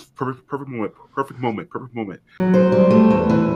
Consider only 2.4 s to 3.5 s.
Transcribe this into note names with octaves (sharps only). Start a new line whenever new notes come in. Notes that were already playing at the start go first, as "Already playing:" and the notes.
Already playing: F#3
C5
G3
A3
E2
E3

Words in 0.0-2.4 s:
perfect, perfect moment, perfect moment, perfect moment.